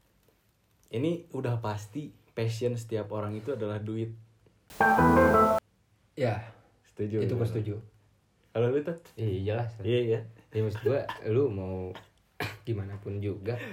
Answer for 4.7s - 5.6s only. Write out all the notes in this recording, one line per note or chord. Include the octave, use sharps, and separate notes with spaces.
A3 G5
E2 B4
A3 C5
A3 E5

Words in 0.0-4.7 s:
ini udah pasti passion setiap orang itu adalah duit